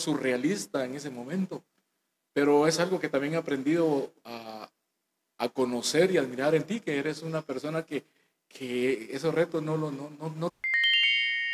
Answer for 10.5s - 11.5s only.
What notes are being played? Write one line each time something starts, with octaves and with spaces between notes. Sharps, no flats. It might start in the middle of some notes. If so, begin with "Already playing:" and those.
C7
A#6
G7
F7
C#7